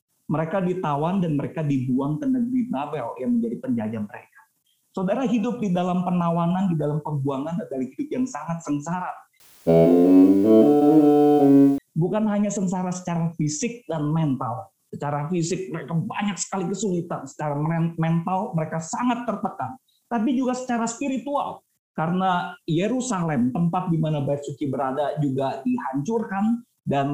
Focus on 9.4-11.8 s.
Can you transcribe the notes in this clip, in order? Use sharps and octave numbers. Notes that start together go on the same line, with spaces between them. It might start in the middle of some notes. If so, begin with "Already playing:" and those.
E2
F2
F#2
G2
A2
D3
D3
D#3
D3
C#3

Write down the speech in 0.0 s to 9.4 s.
Mereka ditawan dan mereka dibuang ke negeri Babel yang menjadi penjajah mereka. Saudara hidup di dalam penawanan, di dalam pembuangan adalah hidup yang sangat sengsara.